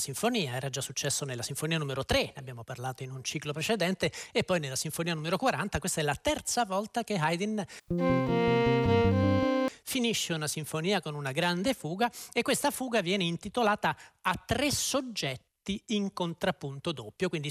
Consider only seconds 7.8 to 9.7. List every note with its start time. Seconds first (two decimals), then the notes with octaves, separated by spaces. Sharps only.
7.90 F3
8.00 C4
8.09 C3
8.28 F3 A#3
8.47 C3
8.66 C3
8.85 G2 A#3
9.04 G2
9.14 C4
9.23 D4
9.42 D4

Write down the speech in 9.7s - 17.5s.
finisce una sinfonia con una grande fuga e questa fuga viene intitolata a tre soggetti in contrappunto doppio, quindi